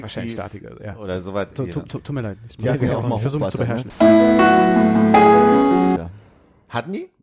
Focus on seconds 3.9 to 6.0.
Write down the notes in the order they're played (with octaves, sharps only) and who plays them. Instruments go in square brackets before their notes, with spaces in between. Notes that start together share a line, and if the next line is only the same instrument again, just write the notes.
[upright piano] A2 [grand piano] E4
[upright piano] B3
[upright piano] F#3 [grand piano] F#4
[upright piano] F#3
A2
A2
[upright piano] E4 [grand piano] G#4
[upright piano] B3
C#4
F#3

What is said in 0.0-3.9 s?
Wahrscheinlich die, Statiker, ja. Oder soweit. Tu- tu- tu- Tut mir leid. Ich, Ja, genau, ich, versuche mich zu beherrschen.